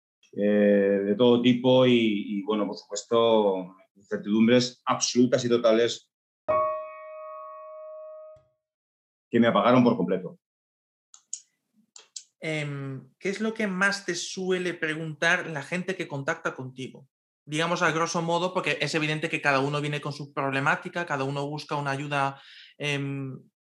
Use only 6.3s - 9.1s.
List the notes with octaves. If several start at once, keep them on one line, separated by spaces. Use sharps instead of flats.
D#5 C#6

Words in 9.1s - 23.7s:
que me apagaron por completo. Em, ¿qué es lo que más te suele preguntar la gente que contacta contigo? Digamos a grosso modo, porque es evidente que cada uno viene con su problemática, cada uno busca una ayuda, em,